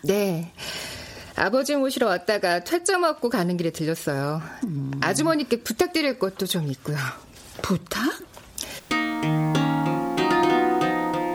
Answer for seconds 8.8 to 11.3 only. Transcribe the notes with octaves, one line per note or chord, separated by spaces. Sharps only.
A#3 D#4
D#3
A#3 C#4
F3
F#3 D#4
F4
D#4
B3
F3 D#4
F3